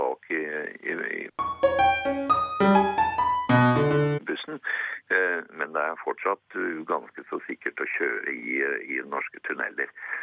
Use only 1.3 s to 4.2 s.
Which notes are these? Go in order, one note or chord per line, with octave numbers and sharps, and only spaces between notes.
C#6
C#5
G5
C#4
D#6
G3
G#5
A5
B5
B2
D3
D3